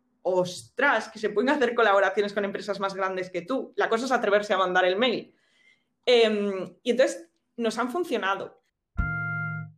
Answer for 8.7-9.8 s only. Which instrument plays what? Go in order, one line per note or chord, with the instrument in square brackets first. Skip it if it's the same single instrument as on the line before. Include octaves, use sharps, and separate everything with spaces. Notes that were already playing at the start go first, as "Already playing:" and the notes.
[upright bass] A2 D#3 [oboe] F5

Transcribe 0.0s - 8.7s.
ostras, que se pueden hacer colaboraciones con empresas más grandes que tú. La cosa es atreverse a mandar el mail. Em, y entonces nos han funcionado.